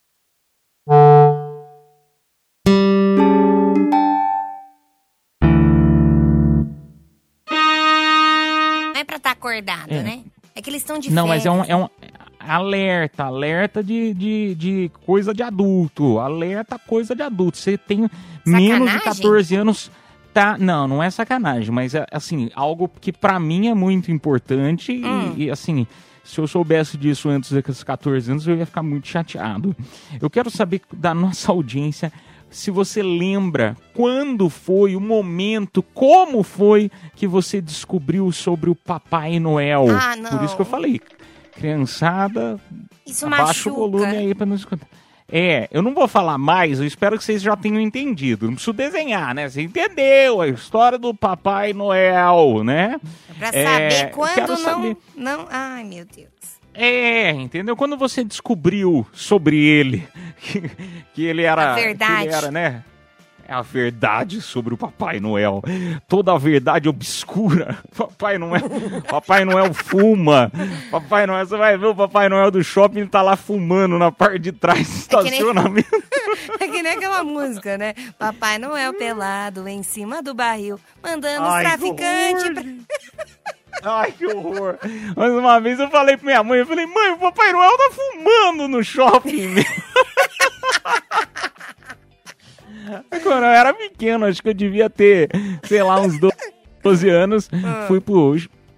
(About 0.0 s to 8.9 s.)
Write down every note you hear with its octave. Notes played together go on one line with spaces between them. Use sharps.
D3
G3
C#4 G#4 A5
D4
G5 A5
D2 E3
D#4 D#5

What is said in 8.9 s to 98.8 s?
é pra estar acordado, É. né? É que eles estão de Não, mas é um, férias. é um alerta, alerta de, de, de coisa de adulto, alerta coisa de adulto. Você tem menos de Sacanagem? 14 anos, tá? Não, não é sacanagem, mas é assim, algo que pra mim é muito importante e- Hum. e, assim, se eu soubesse disso antes dos 14 anos, eu ia ficar muito chateado. Eu quero saber da nossa audiência se você lembra quando foi o momento, como foi que você descobriu sobre o Papai Noel. Ah, não. Por isso que eu falei, criançada, Isso abaixa o volume machuca. aí pra não escutar. É, eu não vou falar mais, eu espero que vocês já tenham entendido. Não preciso desenhar, né? Você entendeu a história do Papai Noel, né? Pra É, saber quando quero não, saber. não... Ai, meu Deus. É, entendeu? Quando você descobriu sobre ele que, que ele era. A verdade. Que ele era, né? É a verdade sobre o Papai Noel. Toda a verdade obscura. Papai Noel, Papai Noel fuma. Papai Noel, você vai ver o Papai Noel do shopping, tá lá fumando na parte de trás do É que nem- estacionamento. É que nem aquela música, né? Papai Noel pelado em cima do barril, mandando os Ai, que traficantes. Ai, que horror. Mas uma vez eu falei pra minha mãe, eu falei, mãe, o Papai Noel tá fumando no shopping. pequeno, acho que eu devia ter, sei lá, uns 12 anos, fui pro,